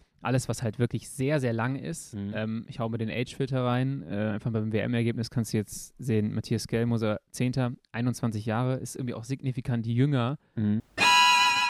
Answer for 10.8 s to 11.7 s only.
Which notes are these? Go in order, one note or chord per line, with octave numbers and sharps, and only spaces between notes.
G#5 B5 E6 F6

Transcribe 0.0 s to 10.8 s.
Alles, was halt wirklich sehr, sehr lang ist. Mhm. Ähm, ich hau mir den Age-Filter rein. Äh, einfach beim WM-Ergebnis kannst du jetzt sehen, Matthias Gellmoser, 10. 21 Jahre, ist irgendwie auch signifikant jünger mhm.